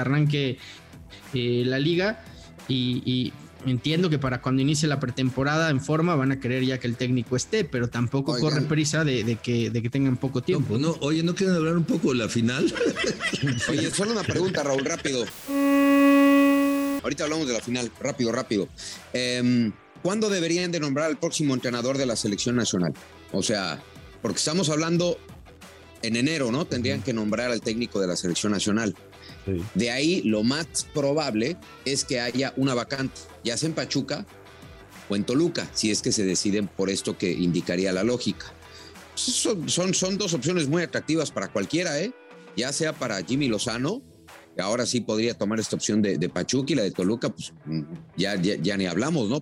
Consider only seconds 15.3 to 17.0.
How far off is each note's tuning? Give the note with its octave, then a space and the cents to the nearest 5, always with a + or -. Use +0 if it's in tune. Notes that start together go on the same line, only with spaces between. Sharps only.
C#4 +15